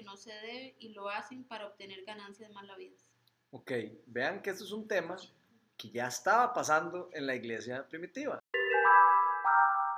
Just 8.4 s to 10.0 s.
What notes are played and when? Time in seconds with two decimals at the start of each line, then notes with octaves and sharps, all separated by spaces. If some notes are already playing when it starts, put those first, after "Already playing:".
8.54 G4 A#4 B4 A6 B6 F7
8.70 G#5 G6 B6 E7
8.84 G#5 B5 D6 E6 G6 G#6
9.44 G5 A#5 D6 E6 F6 G6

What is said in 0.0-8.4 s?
no se debe y lo hacen para obtener ganancias malavidas. Ok, vean que esto es un tema que ya estaba pasando en la iglesia primitiva.